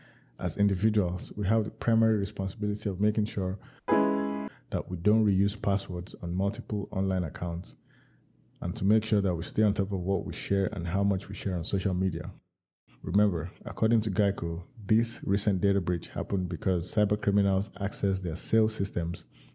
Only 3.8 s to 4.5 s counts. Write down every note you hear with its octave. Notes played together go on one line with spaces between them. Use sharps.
G#3 C#4 E4 G#4 B4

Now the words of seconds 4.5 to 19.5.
that we don't reuse passwords on multiple online accounts and to make sure that we stay on top of what we share and how much we share on social media. Remember, according to Geico, this recent data breach happened because cybercriminals accessed their sales systems